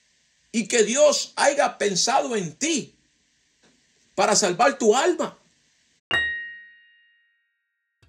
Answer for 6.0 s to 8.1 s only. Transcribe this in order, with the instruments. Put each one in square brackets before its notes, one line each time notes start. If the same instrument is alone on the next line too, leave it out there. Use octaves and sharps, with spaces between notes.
[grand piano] A#6 F7